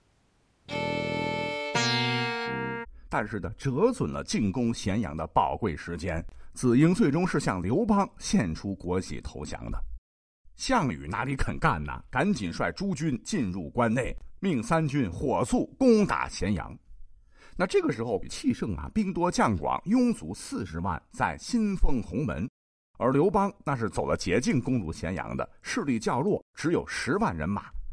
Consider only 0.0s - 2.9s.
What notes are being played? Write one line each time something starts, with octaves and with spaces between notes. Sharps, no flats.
E1 D4 A4
B2 A#3 F#5 G#5
C2